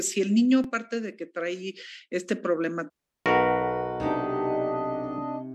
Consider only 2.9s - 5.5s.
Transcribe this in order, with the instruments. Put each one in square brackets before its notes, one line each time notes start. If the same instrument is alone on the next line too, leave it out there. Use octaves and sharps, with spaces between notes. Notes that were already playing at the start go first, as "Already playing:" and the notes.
[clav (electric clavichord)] B1 F#4 A#4 [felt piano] B4
[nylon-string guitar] C3 D#4 G4 [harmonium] D4 D#5